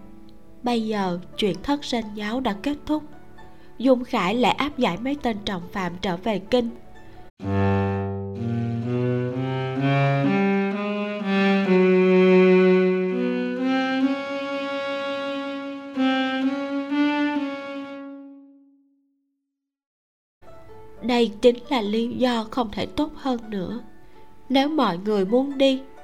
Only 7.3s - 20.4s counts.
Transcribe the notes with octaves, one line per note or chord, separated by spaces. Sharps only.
G2
A#2
B2
C3
C#3
G3
G#3
G3
F#3
B3
C4
C#4
C4
C#4
D4
C#4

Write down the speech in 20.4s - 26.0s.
Đây chính là lý do không thể tốt hơn nữa. Nếu mọi người muốn đi,